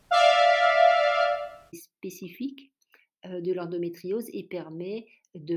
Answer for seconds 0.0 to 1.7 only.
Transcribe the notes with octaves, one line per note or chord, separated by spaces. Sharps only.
D5 E5 F5